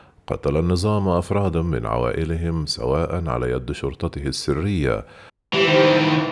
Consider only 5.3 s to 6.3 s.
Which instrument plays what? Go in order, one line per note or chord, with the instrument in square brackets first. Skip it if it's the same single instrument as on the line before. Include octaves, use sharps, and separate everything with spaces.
[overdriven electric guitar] E3 [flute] G4
[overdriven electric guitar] D#3 E3 [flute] C5
[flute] B4